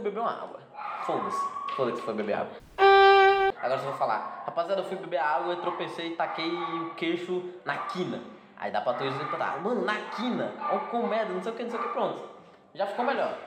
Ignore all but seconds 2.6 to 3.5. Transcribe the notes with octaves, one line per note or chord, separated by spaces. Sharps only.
G4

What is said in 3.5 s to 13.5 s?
Agora se eu vou falar, rapaziada, eu fui beber água, eu tropecei e taquei o queixo na quina. Aí dá pra tu interpretar, mano, na quina, ó com merda, não sei o que, não sei o que, pronto. Já ficou melhor.